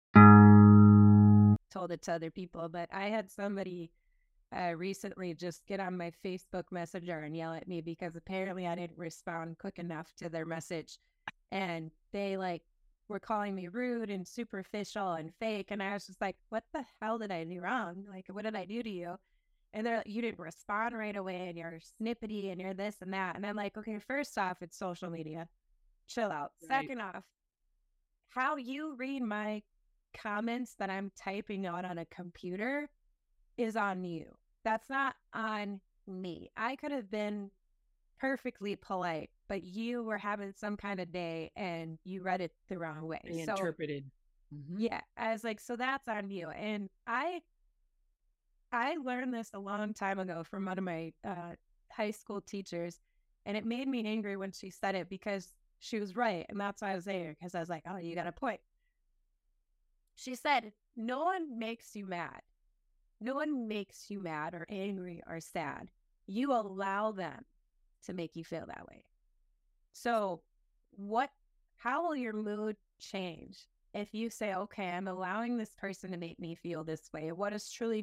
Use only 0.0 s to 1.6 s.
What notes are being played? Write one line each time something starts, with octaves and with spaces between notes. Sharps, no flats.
G#2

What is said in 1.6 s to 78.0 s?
told it to other people. But I had somebody uh, recently just get on my Facebook Messenger and yell at me because apparently I didn't respond quick enough to their message. And they like were calling me rude and superficial and fake. And I was just like, what the hell did I do wrong? Like, what did I do to you? And they're like, you didn't respond right away and you're snippety and you're this and that. And I'm like, okay, first off, it's social media chill out. Right. Second off, how you read my comments that I'm typing out on a computer is on you. That's not on me. I could have been perfectly polite, but you were having some kind of day and you read it the wrong way. So, interpreted. Mm-hmm. Yeah. I was like, so that's on you. And I I learned this a long time ago from one of my uh, high school teachers, and it made me angry when she said it because she was right. And that's why I was there because I was like, oh, you got a point. She said, no one makes you mad. No one makes you mad or angry or sad. You allow them to make you feel that way. So, what, how will your mood change if you say, okay, I'm allowing this person to make me feel this way? What is truly